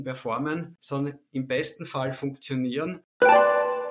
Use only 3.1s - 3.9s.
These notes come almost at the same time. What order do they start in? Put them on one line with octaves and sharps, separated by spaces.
B4 G5 A5 D5 C6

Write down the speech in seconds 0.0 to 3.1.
performen, sondern im besten Fall funktionieren.